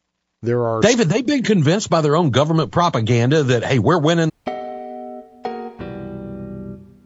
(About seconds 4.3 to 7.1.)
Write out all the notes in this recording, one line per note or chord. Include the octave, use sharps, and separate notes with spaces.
B3 G4 A4 D#5 F#5
A#3 F#4 G#4 A#4 F#5
C2 F#2 B2 E3 G3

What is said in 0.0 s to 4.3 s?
There are David, they've been convinced by their own government propaganda that, hey, we're winning